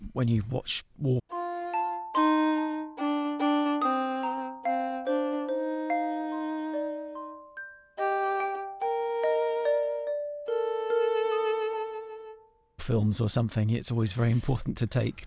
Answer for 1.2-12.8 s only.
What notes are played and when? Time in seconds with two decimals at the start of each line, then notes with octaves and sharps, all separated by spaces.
1.32 F4 C6
1.74 A5
2.15 D#4 C6
2.57 A5
2.98 D4 G5
3.40 D4 G5
3.82 C4 D#6
4.23 A#5
4.65 C4 F5
5.07 D4 C5
5.48 D#4 C5
5.90 F5
6.32 C6
6.74 D5
7.15 C6
7.57 G6
7.98 G4 D#5
8.40 G5
8.82 A#4 G5
9.24 D#5
9.65 D5
10.07 D5
10.48 A4 A#4
10.90 A#4
11.32 D#6
11.73 A5